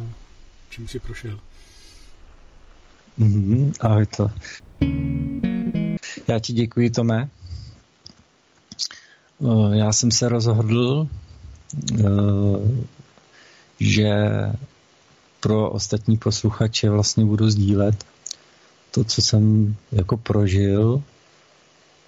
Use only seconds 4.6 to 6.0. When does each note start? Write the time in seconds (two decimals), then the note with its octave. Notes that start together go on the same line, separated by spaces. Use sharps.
4.81 D#2 C#3 A#3 C#4
5.43 F#3 A#3
5.66 F#3
5.74 E3 G#3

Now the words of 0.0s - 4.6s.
čím jsi prošel. Mm-hmm, ahoj to.